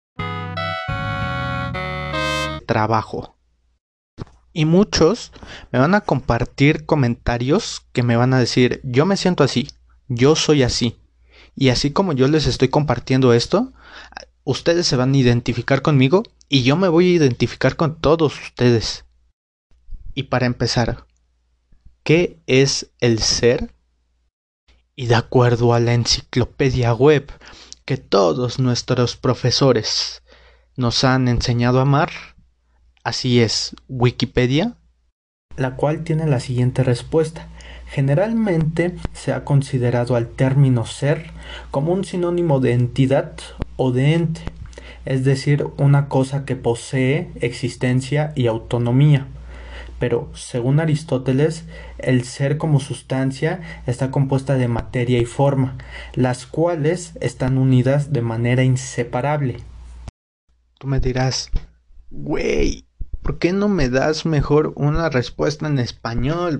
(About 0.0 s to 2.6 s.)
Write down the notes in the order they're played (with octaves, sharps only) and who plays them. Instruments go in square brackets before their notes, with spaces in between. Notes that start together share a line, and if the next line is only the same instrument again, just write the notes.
[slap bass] G2 E3 [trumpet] B3 [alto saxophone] G#4
[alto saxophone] E5 [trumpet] F#5
[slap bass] D1 G#1 G#2 [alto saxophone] C#4
[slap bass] B1 E2
[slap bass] D2 D3 [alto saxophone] F#3
[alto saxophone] D#4 [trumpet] C5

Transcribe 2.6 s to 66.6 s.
trabajo. Y muchos me van a compartir comentarios que me van a decir, yo me siento así, yo soy así. Y así como yo les estoy compartiendo esto, ustedes se van a identificar conmigo y yo me voy a identificar con todos ustedes. Y para empezar, ¿qué es el ser? Y de acuerdo a la enciclopedia web que todos nuestros profesores nos han enseñado a amar, Así es, Wikipedia, la cual tiene la siguiente respuesta. Generalmente se ha considerado al término ser como un sinónimo de entidad o de ente, es decir, una cosa que posee existencia y autonomía. Pero, según Aristóteles, el ser como sustancia está compuesta de materia y forma, las cuales están unidas de manera inseparable. Tú me dirás, güey, ¿por qué no me das mejor una respuesta en español?